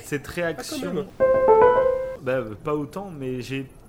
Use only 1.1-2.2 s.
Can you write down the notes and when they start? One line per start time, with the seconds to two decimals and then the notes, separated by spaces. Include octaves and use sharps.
1.20 C5
1.34 C5
1.48 A4
1.61 B4
1.76 C5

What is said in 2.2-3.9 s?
bah, pas autant, mais j'ai